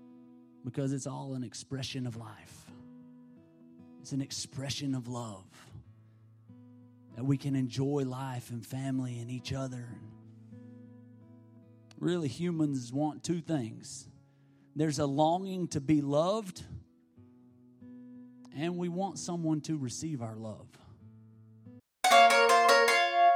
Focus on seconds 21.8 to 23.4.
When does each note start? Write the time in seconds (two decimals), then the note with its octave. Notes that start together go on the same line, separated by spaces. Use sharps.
22.04 F#5
22.11 A#3 C#5 F5
22.30 A#4 C#5
22.49 F4 C5
22.69 A#4 C#5
22.88 F4 C#5 F5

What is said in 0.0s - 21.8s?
because it's all an expression of life. It's an expression of love that we can enjoy life and family and each other. Really, humans want two things there's a longing to be loved, and we want someone to receive our love.